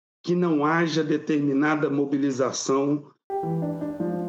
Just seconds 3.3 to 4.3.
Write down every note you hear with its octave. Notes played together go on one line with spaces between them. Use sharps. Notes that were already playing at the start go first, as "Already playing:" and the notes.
Already playing: G4
E3
D4
D4
F3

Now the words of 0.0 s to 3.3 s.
que não haja determinada mobilização